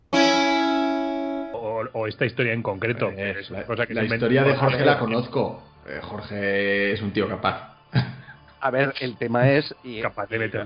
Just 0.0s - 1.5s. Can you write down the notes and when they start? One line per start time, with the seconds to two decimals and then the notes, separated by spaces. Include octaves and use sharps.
0.13 C#4 E4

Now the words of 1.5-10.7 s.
o- o esta historia en concreto. Eh, es una la, cosa que la historia de Jorge. Jorge la conozco. Eh, Jorge es un tío capaz. A ver, el tema es... Y, Capaz de meter